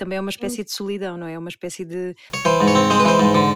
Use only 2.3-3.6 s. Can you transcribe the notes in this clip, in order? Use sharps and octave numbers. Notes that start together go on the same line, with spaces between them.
C#5
E3 C5
G#2
C#5
C4
G#3 C5
B4
E3 C5
G#2
D3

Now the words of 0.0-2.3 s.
também é uma espécie de solidão, não é? é? Uma espécie de,